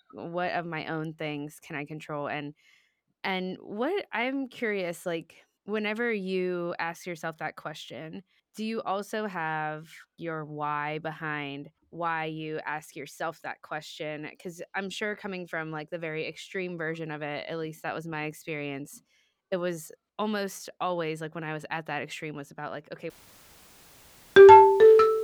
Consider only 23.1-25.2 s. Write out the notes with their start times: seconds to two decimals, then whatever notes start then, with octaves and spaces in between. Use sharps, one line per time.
24.36 G4
24.49 A5
24.80 A4
24.99 E6